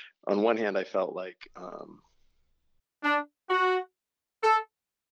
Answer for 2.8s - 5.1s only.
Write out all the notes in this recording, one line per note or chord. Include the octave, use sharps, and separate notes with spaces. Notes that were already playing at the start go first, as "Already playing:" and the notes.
D4
F#4
A4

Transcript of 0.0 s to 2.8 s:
On one hand, I felt like um,